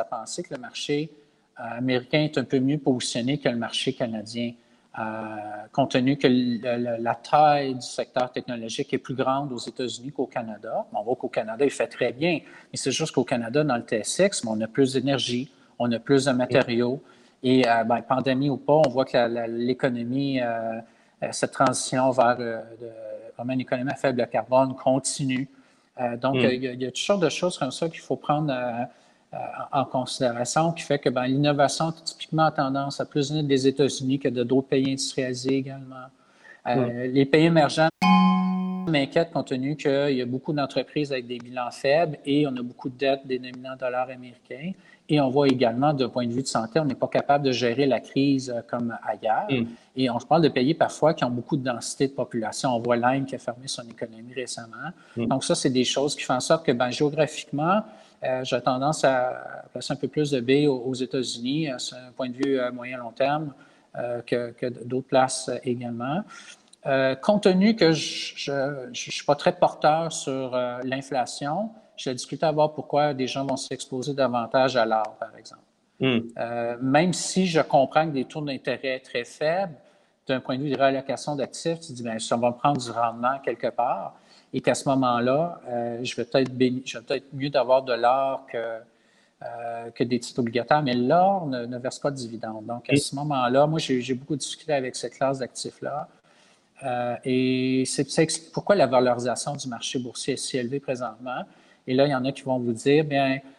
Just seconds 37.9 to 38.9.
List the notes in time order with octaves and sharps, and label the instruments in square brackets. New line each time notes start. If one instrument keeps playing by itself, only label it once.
[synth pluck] F#3 [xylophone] F#5 G#5 C6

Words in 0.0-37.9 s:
penser que le marché euh, américain est un peu mieux positionné que le marché canadien, euh, compte tenu que la taille du secteur technologique est plus grande aux États-Unis qu'au Canada. On voit qu'au Canada, il fait très bien, mais c'est juste qu'au Canada, dans le TSX, on a plus d'énergie, on a plus de matériaux. Et euh, ben, pandémie ou pas, on voit que l'économie, cette transition vers vraiment une économie à faible carbone continue. Euh, donc, hmm. il, y a, toutes sortes de choses comme ça qu'il faut prendre euh, euh, en considération, qui fait que ben, l'innovation a typiquement tendance à plus venir des États-Unis que de d'autres pays industrialisés également. Hmm. Les pays émergents